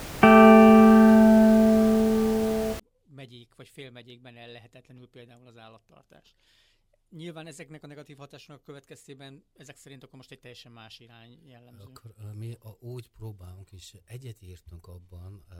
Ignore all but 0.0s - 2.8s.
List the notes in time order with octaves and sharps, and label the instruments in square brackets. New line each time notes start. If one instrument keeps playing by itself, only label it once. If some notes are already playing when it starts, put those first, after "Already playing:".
[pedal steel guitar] A3 G4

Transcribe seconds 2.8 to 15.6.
megyék vagy félmegyékben el lehetetlenül például az állattartás. Nyilván ezeknek a negatív hatásnak a következtében ezek szerint akkor most egy teljesen más irány jellemző. Akkor mi a, úgy próbálunk, és egyet írtunk abban,